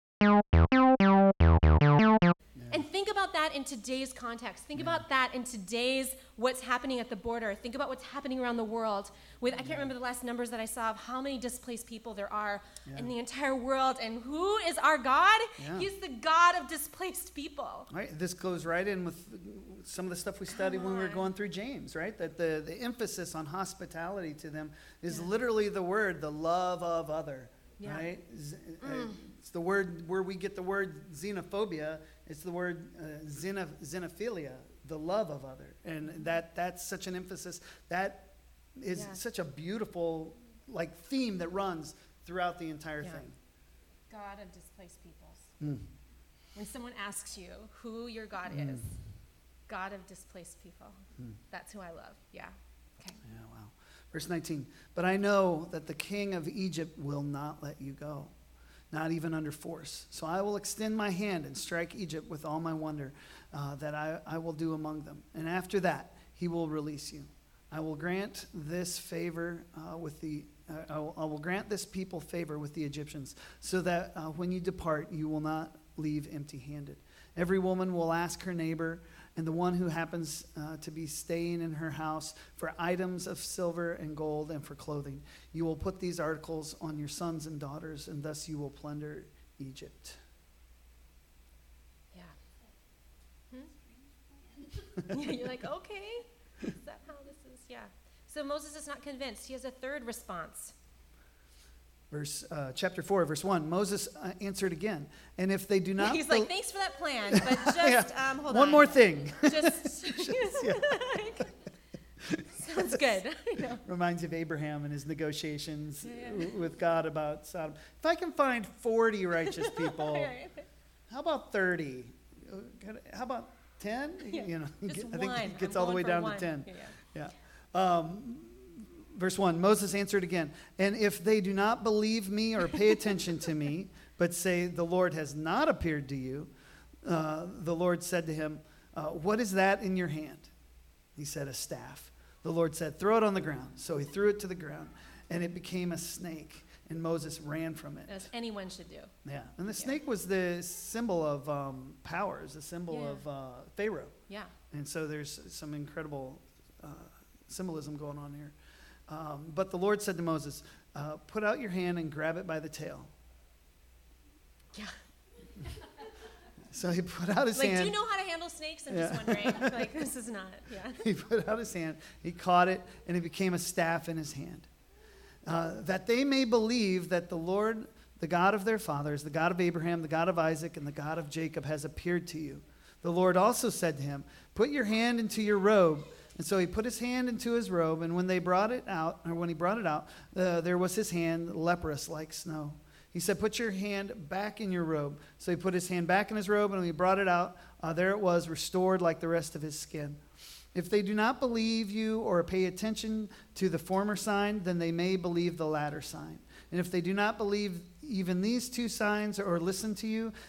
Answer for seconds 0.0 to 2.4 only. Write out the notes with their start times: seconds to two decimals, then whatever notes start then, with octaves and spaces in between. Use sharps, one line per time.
0.21 G#3
0.53 E2
0.72 C4
1.00 G3
1.40 E2
1.63 D#2
1.81 D3
1.99 A3
2.22 F3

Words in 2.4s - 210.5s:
And think about that in today's context. Think about that in today's what's happening at the border. Think about what's happening around the world. With I can't remember the last numbers that I saw of how many displaced people there are in the entire world. And who is our God? Yeah. He's the God of displaced people. Right. this goes right in with some of the stuff we studied when we were going through James, right? That the, the emphasis on hospitality to them is literally the word, the love of other, Yeah. right? Uh, It's the word where we get the word xenophobia. It's the word uh, xeno, xenophilia, the love of other, and that that's such an emphasis. That is Yeah. such a beautiful like theme that runs throughout the entire Yeah. thing. God of displaced peoples. Mm. When someone asks you who your God Mm. is, God of displaced people. That's who I love. Yeah. Okay. Yeah, wow. Verse 19. But I know that the king of Egypt will not let you go, not even under force. So I will extend my hand and strike Egypt with all my wonder uh, that I, I will do among them. And after that, he will release you. I will grant this favor uh, with the. Uh, I, will, I will grant this people favor with the Egyptians, so that uh, when you depart, you will not leave empty-handed. Every woman will ask her neighbor and the one who happens uh, to be staying in her house for items of silver and gold and for clothing. You will put these articles on your sons and daughters, and thus you will plunder Egypt. Yeah. Hmm? You're like, okay. Is that how this is? Yeah. So Moses is not convinced. He has a third response. Verse uh, chapter 4 verse 1 moses uh, answered again and if they do not He's like, thanks for that plan, but just Yeah. um, hold one on. more thing Just Yeah. sounds good. Reminds you of abraham and his negotiations Yeah, w- with god about sodom if i can find 40 righteous people how about 30 Uh, how about 10 Yeah. you know Just i think it gets I'm all the way down one. to 10 Yeah. Yeah. Um, verse 1 Moses answered again, And if they do not believe me or pay attention to me, but say, The Lord has not appeared to you, uh, the Lord said to him, uh, What is that in your hand? He said, A staff. The Lord said, Throw it on the ground. So he threw it to the ground, and it became a snake, and Moses ran from it. As anyone should do. Yeah. And the Yeah. snake was the symbol of um, power, is the symbol Yeah. of uh, Pharaoh. Yeah. And so there's some incredible uh, symbolism going on here. Um, but the Lord said to Moses, uh, Put out your hand and grab it by the tail. Yeah. So he put out his Like, hand. Like, do you know how to handle snakes? I'm just Yeah. wondering. like, this is not. Yeah. he put out his hand, he caught it, and it became a staff in his hand. Uh, that they may believe that the Lord, the God of their fathers, the God of Abraham, the God of Isaac, and the God of Jacob, has appeared to you. The Lord also said to him, Put your hand into your robe. And so he put his hand into his robe, and when they brought it out, or when he brought it out, uh, there was his hand leprous like snow. He said, Put your hand back in your robe. So he put his hand back in his robe, and when he brought it out, uh, there it was, restored like the rest of his skin. If they do not believe you or pay attention to the former sign, then they may believe the latter sign. And if they do not believe even these two signs or listen to you,